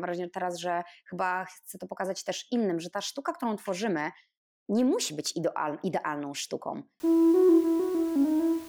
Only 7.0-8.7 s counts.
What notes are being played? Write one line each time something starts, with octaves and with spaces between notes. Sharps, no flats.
E4
F#4
E4
E4
F#4
E4
C#4
D#4
E4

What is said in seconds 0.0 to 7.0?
wrażenie teraz, że chyba chcę to pokazać też innym, że ta sztuka, którą tworzymy, nie musi być ideal, idealną sztuką,